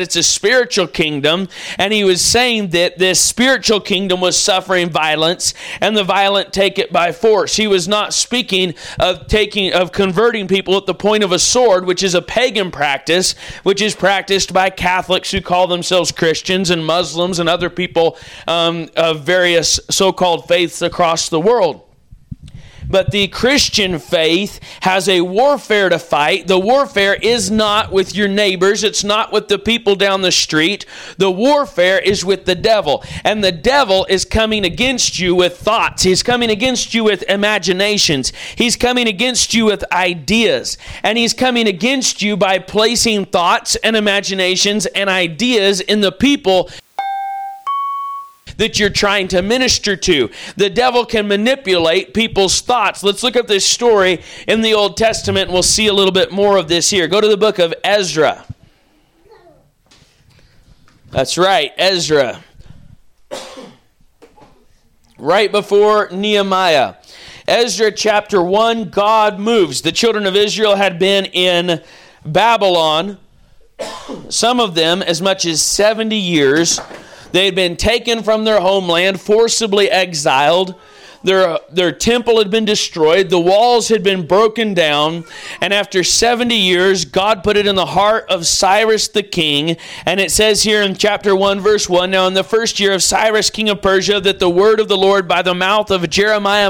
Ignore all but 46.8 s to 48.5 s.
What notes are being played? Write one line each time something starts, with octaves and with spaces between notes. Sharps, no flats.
G5
C#6